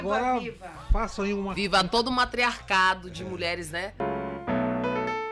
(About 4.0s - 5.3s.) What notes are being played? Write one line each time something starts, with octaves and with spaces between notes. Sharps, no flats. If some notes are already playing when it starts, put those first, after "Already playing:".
Already playing: C#2 C#3 F#3 A3 F4
B1 B2 F#3 A3
B4
A4
A4